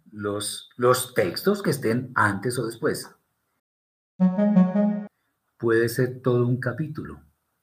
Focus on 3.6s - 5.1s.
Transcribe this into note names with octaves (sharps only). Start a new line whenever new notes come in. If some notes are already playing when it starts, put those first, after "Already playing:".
F#3
G#3
F#3
G#3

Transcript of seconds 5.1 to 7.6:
Puede ser todo un capítulo.